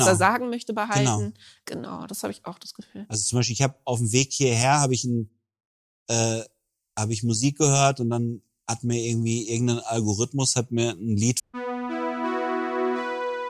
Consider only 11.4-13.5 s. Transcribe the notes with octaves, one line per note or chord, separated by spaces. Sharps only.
B3
E4
F#4
B4